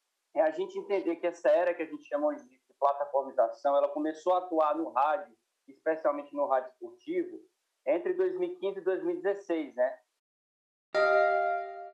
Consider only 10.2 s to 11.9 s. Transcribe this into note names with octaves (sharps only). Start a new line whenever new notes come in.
G4 D#5 F5